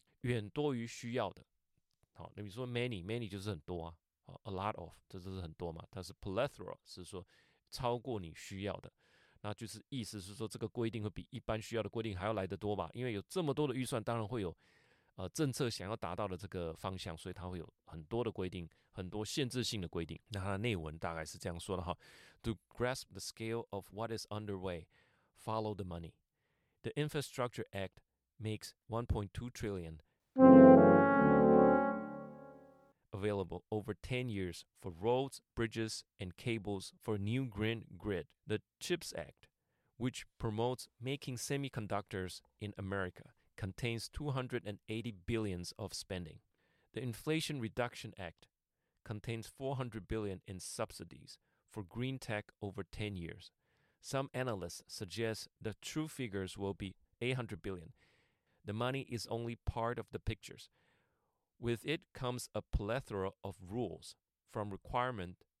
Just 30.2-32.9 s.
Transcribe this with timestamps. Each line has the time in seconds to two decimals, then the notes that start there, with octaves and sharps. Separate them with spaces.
30.39 F#2 C#3 E3 A3 C4
30.77 C#4
31.16 D2 D3 F#3 A3 C4
31.54 C#4